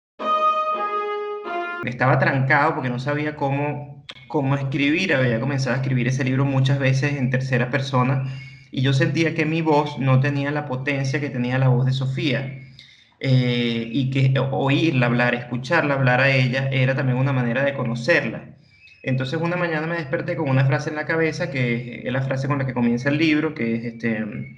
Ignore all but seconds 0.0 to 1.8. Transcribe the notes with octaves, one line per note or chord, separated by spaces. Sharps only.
D#5
G#4
F4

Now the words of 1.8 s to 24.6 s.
que estaba trancado porque no sabía cómo, cómo escribir. Había comenzado a escribir ese libro muchas veces en tercera persona y yo sentía que mi voz no tenía la potencia que tenía la voz de Sofía. Eh, y que oírla hablar, escucharla hablar a ella era también una manera de conocerla. Entonces una mañana me desperté con una frase en la cabeza, que es la frase con la que comienza el libro, que es este,